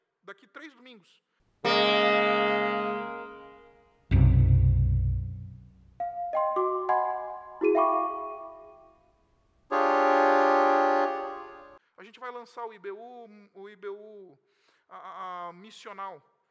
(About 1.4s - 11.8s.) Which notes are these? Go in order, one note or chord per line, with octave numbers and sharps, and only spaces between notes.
C#3 G#3 A#3
B1 F#2 C3
F5
D#5 G5 C6
F#4 C6 D6
D#5 F#5 G#5 B5 C6 G#6
E4 F#4 G#4 D#7
E5 F5 G5 B5 C#6 D6
D4 F4 G4 G#4 C#5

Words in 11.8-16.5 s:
a gente vai lançar o IBU, o IBU a, a, missional.